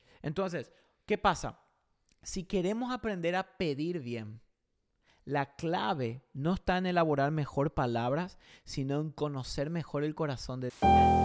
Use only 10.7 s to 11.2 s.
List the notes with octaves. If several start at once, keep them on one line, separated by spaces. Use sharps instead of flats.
E1 G5